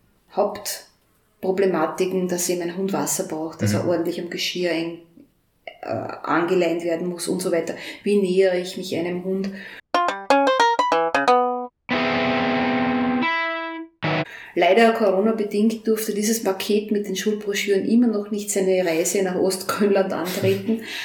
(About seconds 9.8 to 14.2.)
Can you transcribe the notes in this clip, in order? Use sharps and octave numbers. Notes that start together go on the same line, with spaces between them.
F4
G3
C#4
C5
A#4
B5
E3
C#3
B3
B3 C4 E4 G#4
E4
D#3 E3 F#3